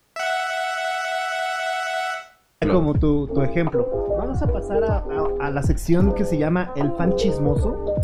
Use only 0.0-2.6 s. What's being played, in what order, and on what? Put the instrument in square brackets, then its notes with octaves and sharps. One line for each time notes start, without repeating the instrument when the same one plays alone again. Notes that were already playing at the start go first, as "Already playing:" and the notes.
[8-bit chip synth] E5 F#5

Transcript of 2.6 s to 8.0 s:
sería como tu, tu ejemplo. Vamos a pasar a, a- a la sección que se llama El fan chismoso.